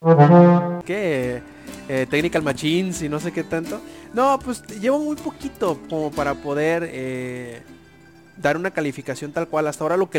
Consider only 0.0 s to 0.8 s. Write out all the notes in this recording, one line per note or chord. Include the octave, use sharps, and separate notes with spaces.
E3
D3
F3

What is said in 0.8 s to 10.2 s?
¿qué? Eh, technical machines y no sé qué tanto. No, pues llevo muy poquito como para poder eh, dar una calificación tal cual. Hasta ahora lo que